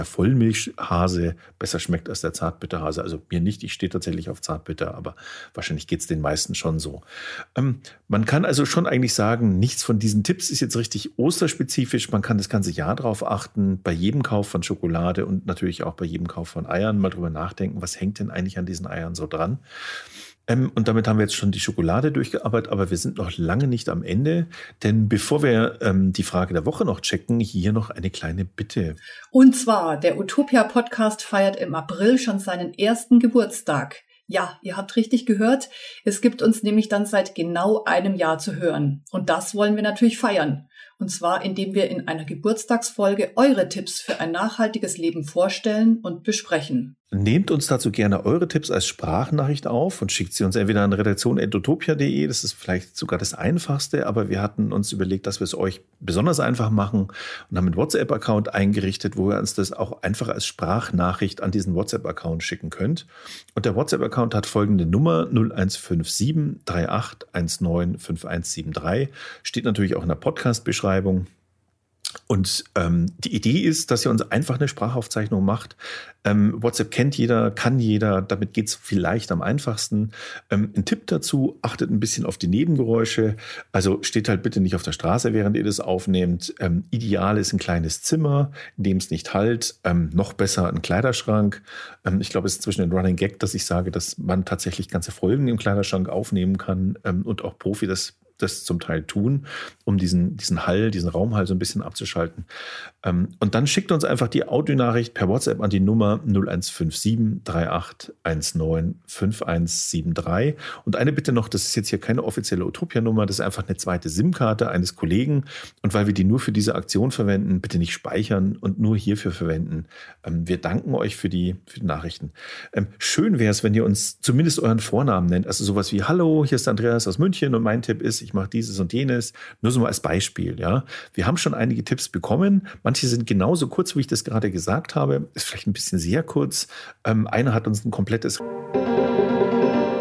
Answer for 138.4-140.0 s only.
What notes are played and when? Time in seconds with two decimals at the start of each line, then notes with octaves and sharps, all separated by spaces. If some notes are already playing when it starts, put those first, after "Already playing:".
Already playing: G3 A#3
138.74 G3 C4
138.86 A#3
138.97 G3 C4
139.07 A#3
139.18 G3
139.29 A#3
139.40 G3
139.51 A#3
139.62 G3 C4
139.73 A#3 D4